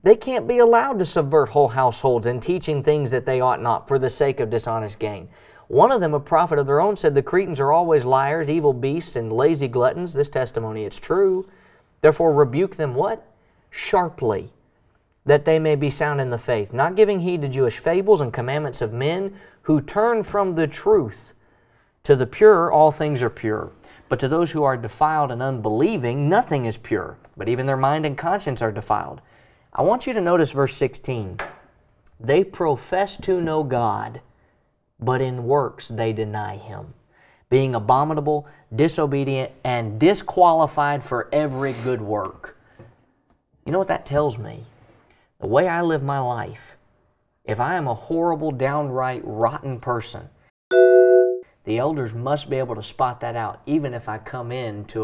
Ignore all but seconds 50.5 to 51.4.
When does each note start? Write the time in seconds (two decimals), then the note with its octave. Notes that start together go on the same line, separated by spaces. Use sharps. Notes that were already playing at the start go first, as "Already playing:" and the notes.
50.71 F#4 B4 E5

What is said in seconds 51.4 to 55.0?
the elders must be able to spot that out, even if I come in to